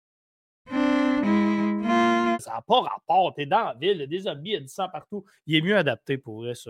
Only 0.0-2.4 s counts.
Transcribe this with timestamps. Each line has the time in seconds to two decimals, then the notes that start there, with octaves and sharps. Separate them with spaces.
0.69 C4 D4
1.24 G#3 E4
1.81 A#3 F4